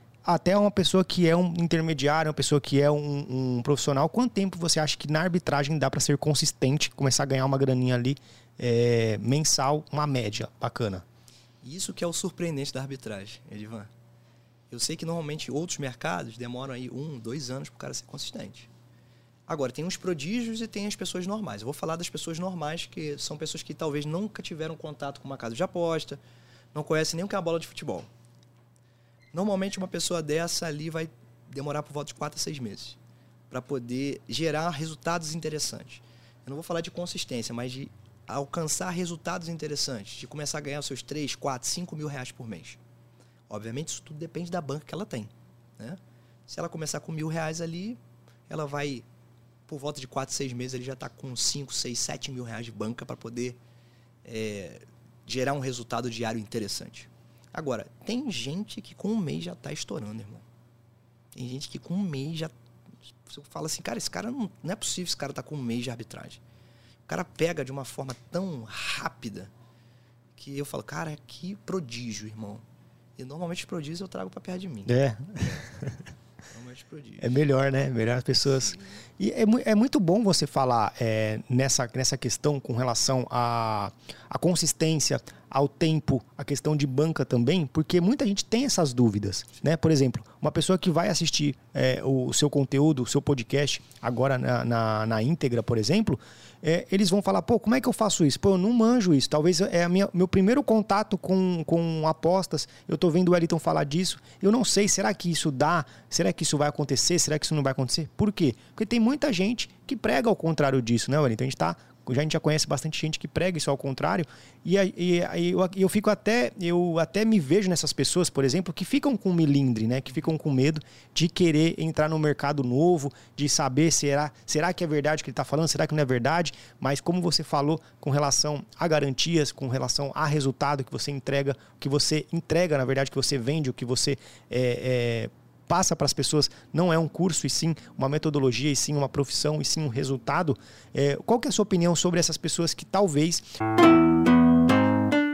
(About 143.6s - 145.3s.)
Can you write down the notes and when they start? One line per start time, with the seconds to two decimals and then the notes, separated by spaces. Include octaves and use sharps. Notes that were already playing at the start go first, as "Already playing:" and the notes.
Already playing: A2
143.78 F4
143.83 E2 E4
144.26 E2 B3
144.69 G#2 C4
145.12 D4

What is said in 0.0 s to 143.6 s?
até uma pessoa que é um intermediário, uma pessoa que é um, um profissional, quanto tempo você acha que na arbitragem dá para ser consistente, começar a ganhar uma graninha ali é, mensal, uma média bacana? Isso que é o surpreendente da arbitragem, Edivan. Eu sei que normalmente outros mercados demoram aí um, dois anos para o cara ser consistente. Agora, tem os prodígios e tem as pessoas normais. Eu vou falar das pessoas normais, que são pessoas que talvez nunca tiveram contato com uma casa de aposta, não conhecem nem o que é a bola de futebol. Normalmente, uma pessoa dessa ali vai demorar por volta de 4 a 6 meses para poder gerar resultados interessantes. Eu não vou falar de consistência, mas de alcançar resultados interessantes, de começar a ganhar os seus 3, 4, 5 mil reais por mês. Obviamente, isso tudo depende da banca que ela tem. Né? Se ela começar com mil reais ali, ela vai, por volta de 4, 6 meses, ele já está com 5, 6, 7 mil reais de banca para poder é, gerar um resultado diário interessante. Agora, tem gente que com um mês já está estourando, irmão. Tem gente que com um mês já. Você fala assim, cara, esse cara não, não é possível esse cara tá com um mês de arbitragem. O cara pega de uma forma tão rápida que eu falo, cara, que prodígio, irmão. E normalmente prodígio eu trago para perto de mim. É. Normalmente prodígio. É melhor, né? Melhor as pessoas. Sim. E é, é, muito bom você falar é, nessa, nessa questão com relação à a, a consistência, ao tempo, a questão de banca também, porque muita gente tem essas dúvidas, né? Por exemplo, uma pessoa que vai assistir é, o seu conteúdo, o seu podcast, agora na, na, na íntegra, por exemplo, é, eles vão falar, pô, como é que eu faço isso? Pô, eu não manjo isso. Talvez é a minha, meu primeiro contato com, com apostas, eu tô vendo o Wellington falar disso, eu não sei, será que isso dá? Será que isso vai acontecer? Será que isso não vai acontecer? Por quê? Porque tem muita gente que prega ao contrário disso, né, Wellington? A gente está a gente já conhece bastante gente que prega isso ao contrário. E, e, e eu, eu, fico até, eu até me vejo nessas pessoas, por exemplo, que ficam com milindre, né? Que ficam com medo de querer entrar no mercado novo, de saber será, será que é verdade o que ele está falando, será que não é verdade? Mas como você falou com relação a garantias, com relação a resultado que você entrega, que você entrega, na verdade, que você vende, o que você é, é passa para as pessoas não é um curso e sim uma metodologia e sim uma profissão e sim um resultado. É, qual que é a sua opinião sobre essas pessoas que talvez